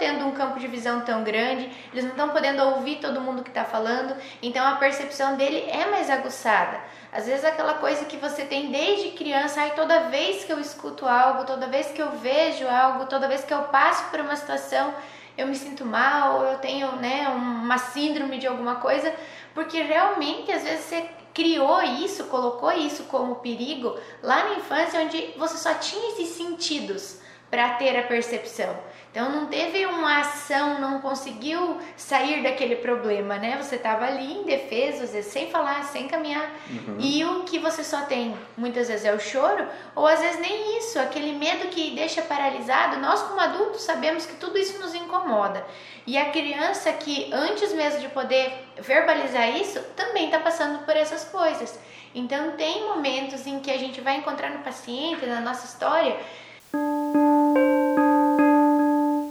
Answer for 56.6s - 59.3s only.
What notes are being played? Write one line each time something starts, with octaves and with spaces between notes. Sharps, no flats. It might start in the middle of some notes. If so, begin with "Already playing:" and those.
D4
D4
C5
D4
D4
D4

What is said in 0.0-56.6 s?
tendo um campo de visão tão grande, eles não estão podendo ouvir todo mundo que está falando, então a percepção dele é mais aguçada. Às vezes aquela coisa que você tem desde criança, ai, toda vez que eu escuto algo, toda vez que eu vejo algo, toda vez que eu passo por uma situação, eu me sinto mal, eu tenho né, uma síndrome de alguma coisa, porque realmente às vezes você criou isso, colocou isso como perigo lá na infância, onde você só tinha esses sentidos para ter a percepção. Então não teve uma ação, não conseguiu sair daquele problema, né? Você estava ali indefeso, às vezes sem falar, sem caminhar. Uhum. E o que você só tem muitas vezes é o choro, ou às vezes nem isso, aquele medo que deixa paralisado. Nós como adultos sabemos que tudo isso nos incomoda. E a criança que antes mesmo de poder verbalizar isso, também está passando por essas coisas. Então tem momentos em que a gente vai encontrar no paciente, na nossa história,